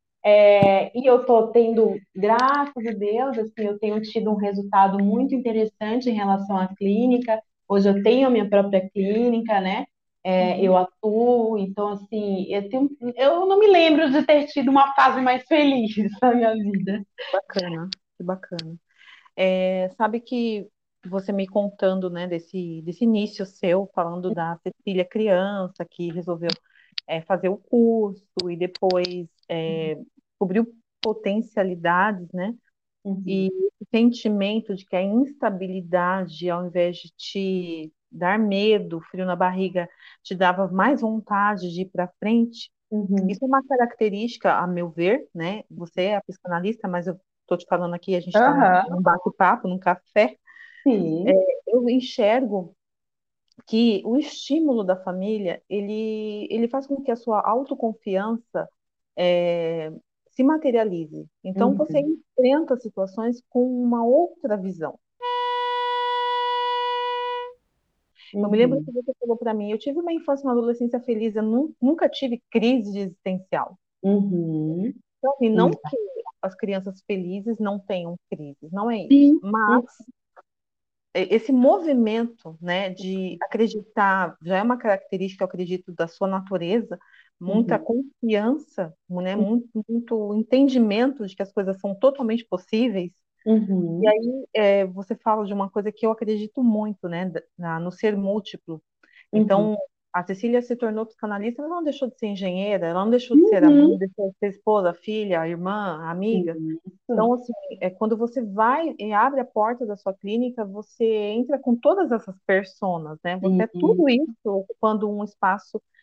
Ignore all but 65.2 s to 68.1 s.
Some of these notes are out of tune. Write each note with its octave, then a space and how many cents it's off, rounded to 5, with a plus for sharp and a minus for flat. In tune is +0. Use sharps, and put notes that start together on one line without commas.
B4 -15